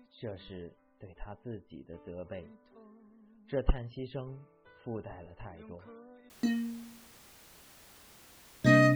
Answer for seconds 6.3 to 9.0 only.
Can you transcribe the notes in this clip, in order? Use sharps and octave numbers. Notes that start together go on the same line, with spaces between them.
A#3
C3 G3 A#3 D4 D#5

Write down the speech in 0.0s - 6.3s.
这是对他自己的责备。这叹息声附带了太多，